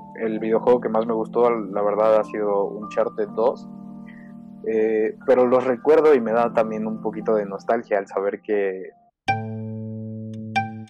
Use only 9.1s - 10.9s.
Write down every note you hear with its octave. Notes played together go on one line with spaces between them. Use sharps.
A2 G5
G5